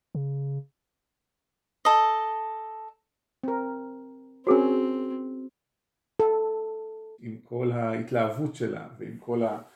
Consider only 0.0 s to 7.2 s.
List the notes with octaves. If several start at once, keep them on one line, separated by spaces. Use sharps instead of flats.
C#3
A4 D#5
C4 A#4
C4 C#4 F#4 G#4 A#4 C5
A4